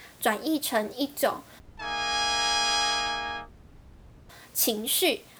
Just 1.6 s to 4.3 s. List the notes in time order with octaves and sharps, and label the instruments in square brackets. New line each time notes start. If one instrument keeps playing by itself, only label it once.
[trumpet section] A#3 D#4 G#4 E5 G#5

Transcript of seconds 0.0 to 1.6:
转移成一种